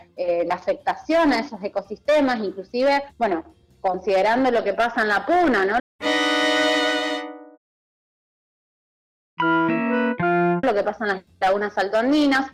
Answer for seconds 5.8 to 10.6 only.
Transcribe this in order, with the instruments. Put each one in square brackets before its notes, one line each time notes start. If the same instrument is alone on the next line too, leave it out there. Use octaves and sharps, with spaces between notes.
[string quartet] D4 D#4 B4 D#5 F#5
[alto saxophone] E3 [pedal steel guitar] B5 F6
[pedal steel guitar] A#3 C#4 E5
[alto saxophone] B4
[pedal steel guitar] F3 F6 [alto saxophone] F4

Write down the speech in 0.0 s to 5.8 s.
eh, la afectación a esos ecosistemas, inclusive, bueno, considerando lo que pasa en la Puna, ¿no?